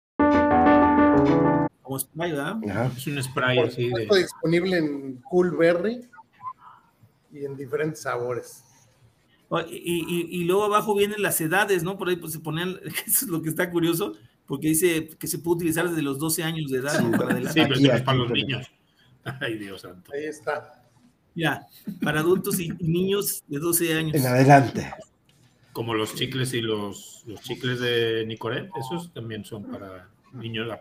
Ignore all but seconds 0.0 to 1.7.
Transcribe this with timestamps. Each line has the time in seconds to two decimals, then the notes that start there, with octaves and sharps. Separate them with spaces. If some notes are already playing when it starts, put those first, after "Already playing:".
0.19 D4
0.35 D4
0.51 E2
0.66 D4
0.82 D4
0.98 D4
1.13 C#3
1.29 E3
1.45 D4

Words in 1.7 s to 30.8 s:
Como spray, ¿verdad? Es un spray así de... disponible en Coolberry y en diferentes sabores. Y, luego abajo vienen las edades, ¿no? Por ahí pues, se ponen, eso es lo que está curioso, porque dice que se puede utilizar desde los 12 años de edad. Sí, para, sí, pero es para los niños. Ay, Dios santo. Ahí está. Ya, para adultos y, niños de 12 años. En adelante. Como los chicles y los, los chicles de Nicoret, esos también son para niños a